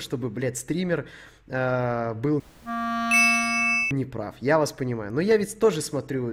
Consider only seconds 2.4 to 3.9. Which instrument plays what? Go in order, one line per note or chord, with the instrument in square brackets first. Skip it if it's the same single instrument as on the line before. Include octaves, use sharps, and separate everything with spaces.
[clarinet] A#3
[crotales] C#7 E7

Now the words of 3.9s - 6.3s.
неправ. Я вас понимаю. Но я ведь тоже смотрю